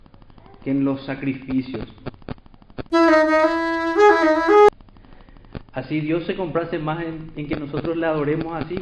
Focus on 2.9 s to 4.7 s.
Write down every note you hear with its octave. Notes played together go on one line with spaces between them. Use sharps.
E4
D#4
D#4
E4
G#4
E4
D#4
E4
G#4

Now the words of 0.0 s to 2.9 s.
que en los sacrificios.